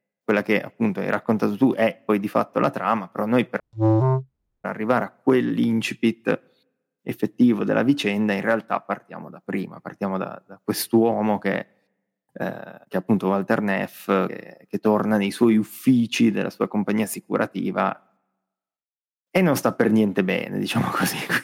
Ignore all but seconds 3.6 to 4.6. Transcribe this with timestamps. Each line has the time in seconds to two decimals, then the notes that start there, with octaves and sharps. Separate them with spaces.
3.75 A2
4.01 C3